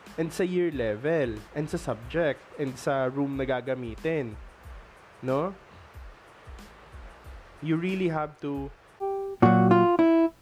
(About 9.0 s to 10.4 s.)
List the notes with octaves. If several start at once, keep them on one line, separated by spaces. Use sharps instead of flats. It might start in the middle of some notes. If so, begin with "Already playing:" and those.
Already playing: G4
A#2 F#3 F#4
F4
E4